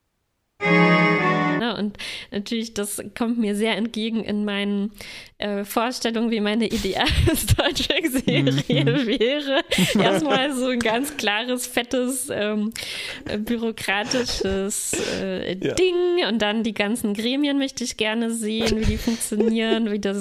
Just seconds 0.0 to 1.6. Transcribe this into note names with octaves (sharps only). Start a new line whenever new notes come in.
E3 F3 G#3 D#4 G#4 C#5
E3 F#3 G#3 D4 F#4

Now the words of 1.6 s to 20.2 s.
Ne? Und natürlich, das kommt mir sehr entgegen in meinen äh, Vorstellungen, wie meine ideale Star Trek-Serie Mhm. wäre. Erstmal so ein ganz klares, fettes, ähm, äh, bürokratisches äh, Ja. Ding und dann die ganzen Gremien möchte ich gerne sehen, wie die funktionieren, wie das